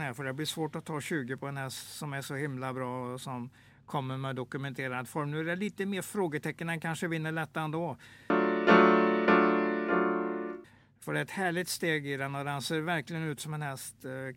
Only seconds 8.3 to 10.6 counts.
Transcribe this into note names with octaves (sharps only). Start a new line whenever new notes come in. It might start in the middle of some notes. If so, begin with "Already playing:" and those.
Already playing: F#3 A3 D4 F4
F#3 A3 D4 F4
F#3 A3 D4 F4
F#3 A3 D4 F4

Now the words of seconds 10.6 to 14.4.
För det är ett härligt steg i den och den ser verkligen ut som en häst eh,